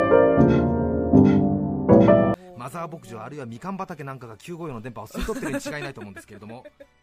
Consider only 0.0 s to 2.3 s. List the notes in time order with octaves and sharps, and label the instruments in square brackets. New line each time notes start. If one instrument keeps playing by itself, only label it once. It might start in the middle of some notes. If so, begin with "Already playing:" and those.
Already playing: [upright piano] A1 G2 E3 C5 D5
A#4 C5
E1 D2 C#3 F3 A#3
G#1 G2 D3 G3
B1 A2 E3 G3 B4 C#5
D5 E5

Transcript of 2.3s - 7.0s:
マザー牧場あるいはみかん畑なんかが954の電波を吸い取っているに違いないと思うんですけれども